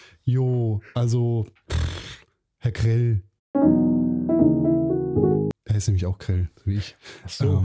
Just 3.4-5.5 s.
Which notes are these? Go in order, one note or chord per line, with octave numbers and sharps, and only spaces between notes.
C#4
E2 B2 F#3 D#4
E4
D#2 C#3 E3 D#4
E4
F#4
G#1 G#2 D#3 G#4
F#4
G#4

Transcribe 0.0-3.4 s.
jo, also pff, Herr Krell,